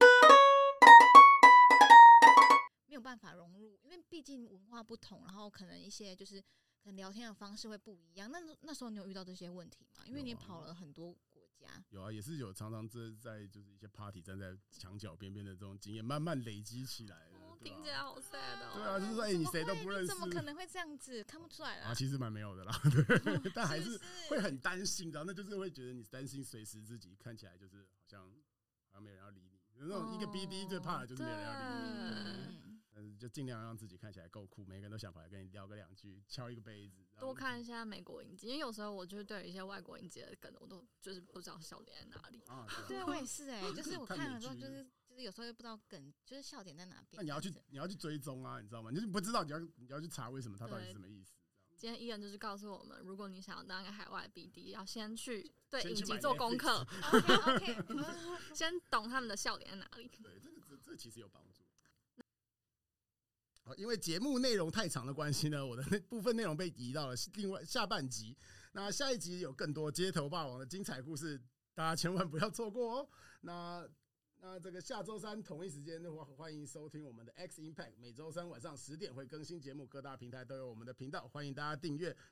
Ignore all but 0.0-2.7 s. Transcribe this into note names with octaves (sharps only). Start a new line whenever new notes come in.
B4
D#5
C#5
B5
A#5
B5
C#6
B5
B5
G#5
A#5
A#5
B5
C#6
B5
C#6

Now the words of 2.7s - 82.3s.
没有办法融入，因为毕竟文化不同，然后可能一些就是可能聊天的方式会不一样。那那时候你有遇到这些问题吗？因为你跑了很多。家有啊，也是有常常在在就是一些 party 站在墙角边边的这种经验，慢慢累积起来的。听起来好 sad 哦。对啊，就是说，哎，你谁都不认识，怎么可能会这样子？看不出来啊。其实蛮没有的啦，但还是会很担心，然后那就是会觉得你担心，随时自己看起来就是好像好像没人要理你。那种一个 BD 最怕的就是没人要理你。嗯，就尽量让自己看起来够酷，每个人都想跑来跟你聊个两句，敲一个杯子。多看一下美国影集，因为有时候我就是对一些外国影集的梗，我都就是不知道笑点在哪里。啊，对我也是哎，就是我看了之后，就是就是有时候又不知道梗，就是笑点在哪边。那你要去你要去追踪啊，你知道吗？就是不知道你要你要去查为什么他到底是什么意思。今天伊人就是告诉我们，如果你想要当一个海外 BD，要先去对影集做功课。OK OK，先懂他们的笑点在哪里。对，这个这这其实有帮助。好，因为节目内容太长的关系呢，我的那部分内容被移到了另外下半集。那下一集有更多街头霸王的精彩故事，大家千万不要错过哦。那 那这个下周三同一时间的话，欢迎收听我们的 X Impact，每周三晚上十点会更新节目，各大平台都有我们的频道，欢迎大家订阅、